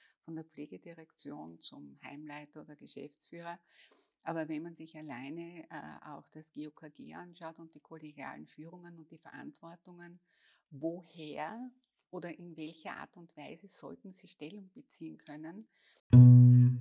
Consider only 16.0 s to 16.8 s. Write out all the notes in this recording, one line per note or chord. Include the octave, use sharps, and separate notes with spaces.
B2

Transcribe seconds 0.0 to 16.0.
von der Pflegedirektion zum Heimleiter oder Geschäftsführer. Aber wenn man sich alleine äh, auch das GOKG anschaut und die kollegialen Führungen und die Verantwortungen, woher oder in welcher Art und Weise sollten sie Stellung beziehen können,